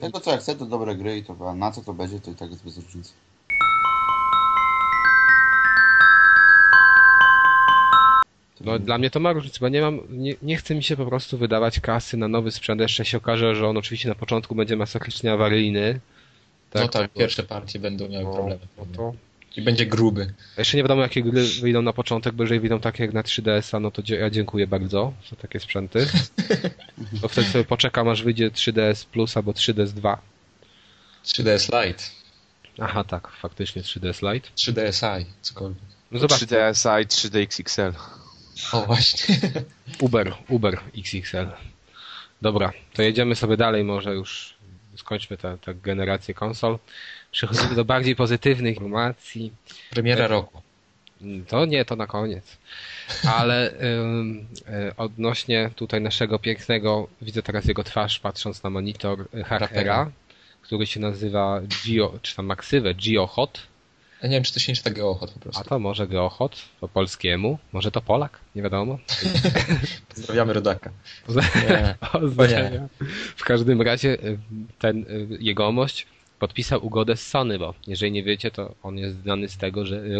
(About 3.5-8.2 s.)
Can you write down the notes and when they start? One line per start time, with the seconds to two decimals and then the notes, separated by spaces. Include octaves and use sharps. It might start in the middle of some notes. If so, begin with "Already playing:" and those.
Already playing: C#7
3.61 E6
3.85 C6
4.09 C6
4.33 E6
4.57 C6 C7
4.81 E6
4.92 B6
5.05 G6
5.28 E6 A#6
5.53 E6
5.65 A6
5.77 G6
6.01 E6 G#6
6.25 G6
6.36 G#6
6.49 G6
6.73 C6 G6
6.97 G6
7.21 C6
7.45 C6
7.68 C6
7.93 E6